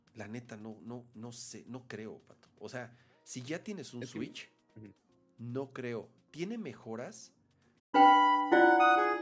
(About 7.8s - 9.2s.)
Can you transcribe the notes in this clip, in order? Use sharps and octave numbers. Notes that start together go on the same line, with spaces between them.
D4 B4 G5 B5
E4 F4 D5 F#5
F#5 D#6
G#4